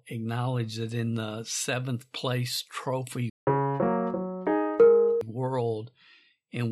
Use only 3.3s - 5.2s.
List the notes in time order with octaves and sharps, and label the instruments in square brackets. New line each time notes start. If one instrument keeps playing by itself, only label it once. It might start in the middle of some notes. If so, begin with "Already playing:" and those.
[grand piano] C#3
F#3 A#3
F#3
D#4 G#4
[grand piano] G#3 [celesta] A#4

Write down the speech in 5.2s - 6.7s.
world in